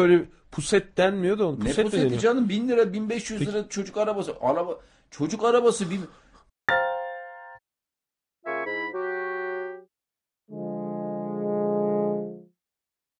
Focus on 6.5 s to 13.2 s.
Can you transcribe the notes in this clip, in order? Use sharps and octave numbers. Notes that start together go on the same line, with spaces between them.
C5 F5 G5 A#5 F6 A6
C#3 A#3 F4 E5 G#5 C#6
G#2 E4 B5
F#3 F#4 G4
D3 F3 G#3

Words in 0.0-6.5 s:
Böyle puset denmiyor da onu. Ne Puset mi puseti canım 1000 lira 1500 lira çocuk arabası. Araba çocuk arabası bin,